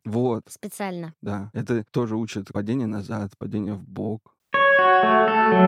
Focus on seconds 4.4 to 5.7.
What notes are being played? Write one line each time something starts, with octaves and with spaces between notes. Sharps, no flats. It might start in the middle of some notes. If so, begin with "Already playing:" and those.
C#5
F#4
A3
A4
F#3